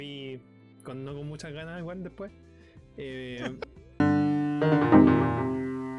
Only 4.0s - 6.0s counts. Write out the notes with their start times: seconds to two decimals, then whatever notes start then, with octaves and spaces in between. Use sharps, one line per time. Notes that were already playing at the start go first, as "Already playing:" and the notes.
Already playing: G2 D3 G3 C4
4.62 D#3
4.72 D3
4.81 A#2
4.92 F2 C3 D#3 G#3 C4 D#4
5.07 A#2
5.16 C3
5.21 A#2
5.37 C3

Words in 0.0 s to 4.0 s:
vi con, no con muchas ganas igual después. Eh,